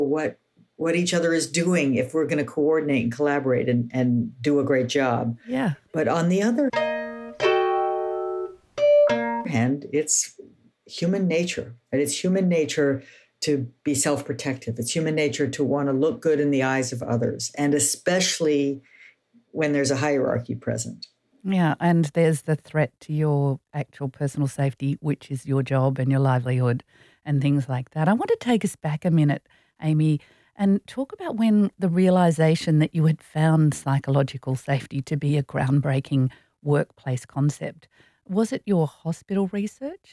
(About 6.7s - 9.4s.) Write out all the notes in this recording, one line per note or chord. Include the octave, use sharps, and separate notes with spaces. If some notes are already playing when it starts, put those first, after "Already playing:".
A#3 D#5
F#4 A4 D#5 G5
D5
A#3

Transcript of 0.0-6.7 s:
what what each other is doing if we're going to coordinate and collaborate and, and do a great job. Yeah. But on the other